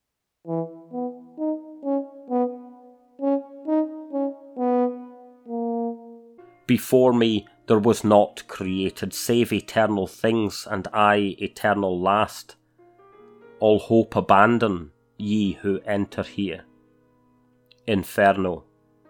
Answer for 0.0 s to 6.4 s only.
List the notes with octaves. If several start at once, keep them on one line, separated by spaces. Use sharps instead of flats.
E3
B3
D#4
C#4
B3
C#4
D#4
C#4
B3
A#3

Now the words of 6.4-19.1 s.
Before me there was not created save eternal things, and I eternal last. All hope abandon, ye who enter here. Inferno,